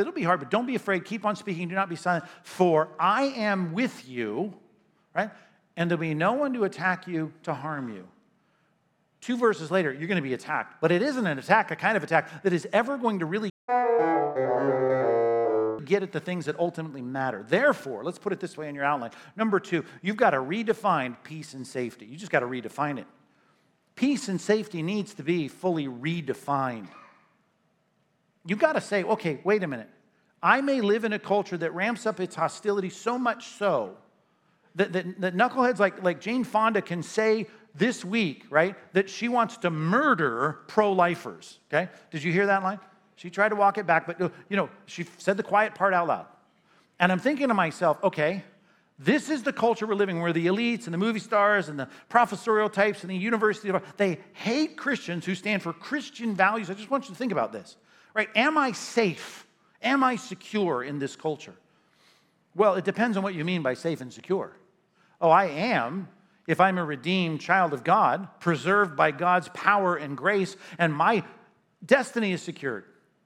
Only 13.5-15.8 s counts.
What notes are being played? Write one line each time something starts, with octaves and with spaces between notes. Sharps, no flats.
B3
A#3
E3
D3
C3
B2
C#3
C3
C3
C3
A#2
A2